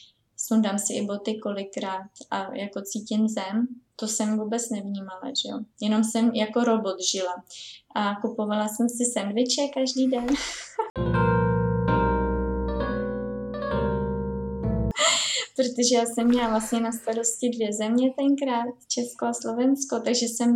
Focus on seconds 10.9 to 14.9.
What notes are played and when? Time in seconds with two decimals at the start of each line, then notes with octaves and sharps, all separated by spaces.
10.96 C2 A#2 F3 C5
11.06 B4
11.14 A#4 C5
11.88 B1 B2 G3 C4 D#4 A#4 C5
12.68 D5
12.80 B2 G#3 C4 B4 C#5
13.54 D5
13.62 C#5
13.71 C#2 B2 G3 A#4 C5
14.63 B1 A2 E3 A3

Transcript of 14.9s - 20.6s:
protože já jsem měla vlastně na starosti dvě země tenkrát, Česko a Slovensko, takže jsem